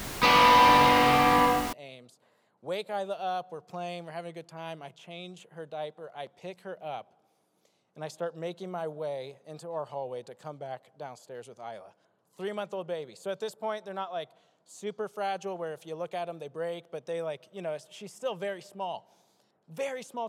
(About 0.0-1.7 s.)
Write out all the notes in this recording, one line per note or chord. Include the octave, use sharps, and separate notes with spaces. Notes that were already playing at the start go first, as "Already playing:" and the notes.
B3 D4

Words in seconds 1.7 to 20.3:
Ames, wake Isla up. We're playing. We're having a good time. I change her diaper. I pick her up and I start making my way into our hallway to come back downstairs with Isla. Three month old baby. So at this point, they're not like super fragile where if you look at them, they break, but they like, you know, she's still very small, very small